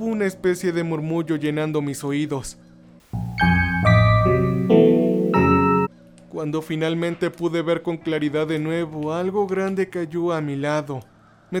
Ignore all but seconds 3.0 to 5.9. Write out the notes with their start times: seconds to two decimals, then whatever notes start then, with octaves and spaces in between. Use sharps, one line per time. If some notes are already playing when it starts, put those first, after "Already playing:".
3.13 A#1
3.38 F2 G#5 G6 C#7
3.83 A1 F2 D#5 D6 B6
4.26 C3 F#3
4.70 E3 F#3 A3 B3
5.34 F2 C#3 F#3 G#4 A#5 E6